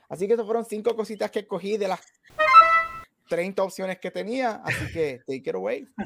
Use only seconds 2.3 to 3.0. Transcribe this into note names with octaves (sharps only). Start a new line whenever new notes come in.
D#5
C6
E6
E5